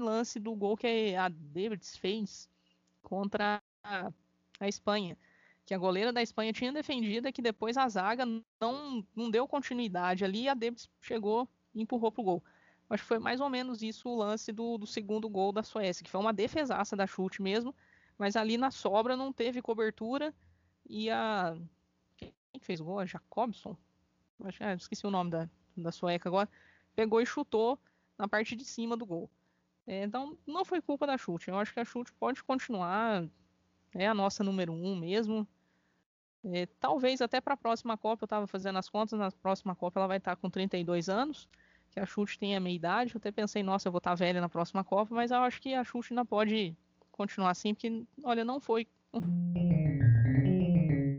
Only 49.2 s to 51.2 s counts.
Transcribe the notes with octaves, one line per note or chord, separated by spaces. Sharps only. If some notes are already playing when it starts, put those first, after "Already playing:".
Already playing: F3
F3
D#3
C#3
A#2
A#2
C3
C#3
F#3
F3
D#3
C#3